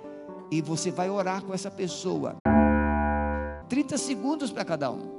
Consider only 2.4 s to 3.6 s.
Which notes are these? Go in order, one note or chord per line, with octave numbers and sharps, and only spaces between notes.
D2